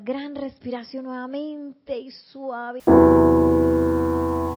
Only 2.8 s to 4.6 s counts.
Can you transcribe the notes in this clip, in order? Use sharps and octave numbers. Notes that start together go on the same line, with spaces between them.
E2 C3 F#3 B3 E4